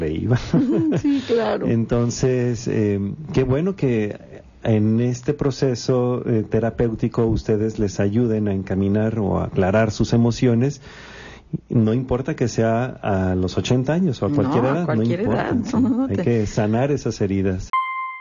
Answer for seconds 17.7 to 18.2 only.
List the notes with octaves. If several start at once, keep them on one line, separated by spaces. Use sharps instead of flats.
C6